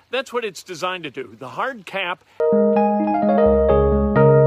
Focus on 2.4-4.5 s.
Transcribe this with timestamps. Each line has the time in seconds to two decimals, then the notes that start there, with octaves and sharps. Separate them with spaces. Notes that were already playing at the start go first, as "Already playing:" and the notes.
Already playing: A#4 D#5
2.53 G#3
2.76 G#3 D#5 G#5
3.00 D#4
3.07 G#5
3.14 F5
3.22 G#3 D#5
3.29 C#5 F5
3.38 A#4 D#5
3.46 C#2
3.69 C#2 G#4 C#5
3.92 G#3
4.16 C#3 A#4 D#5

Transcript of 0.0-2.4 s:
That's what it's designed to do. The hard cap,